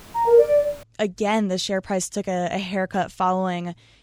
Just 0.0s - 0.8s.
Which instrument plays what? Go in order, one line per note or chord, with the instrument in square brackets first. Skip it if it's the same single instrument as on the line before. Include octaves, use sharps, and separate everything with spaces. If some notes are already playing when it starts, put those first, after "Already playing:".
[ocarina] A#5
A#4
D5